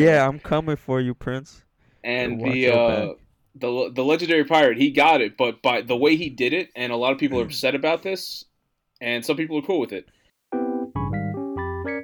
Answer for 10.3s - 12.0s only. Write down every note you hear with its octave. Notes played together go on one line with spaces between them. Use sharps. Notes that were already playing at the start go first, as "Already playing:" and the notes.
B3 C4 E4 G4 B4 G5
A1 G2 C#3 G#5 B5 C#6
G#2 D#3 G3 F5 B6
C#4 G4
F2 G4 B5 A6
C#4 A#4 D5 G#6 B6 C#7